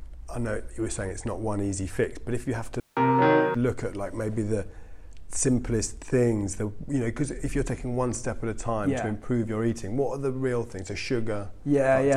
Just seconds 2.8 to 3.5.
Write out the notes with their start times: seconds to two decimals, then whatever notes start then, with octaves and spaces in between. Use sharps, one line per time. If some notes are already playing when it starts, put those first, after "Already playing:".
2.97 C3 A#4
3.19 D#3 F#3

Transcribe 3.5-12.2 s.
look at like maybe the simplest things the you know because if you're taking one step at a time Yeah. to improve your eating what are the real things so sugar Yeah, cut yeah.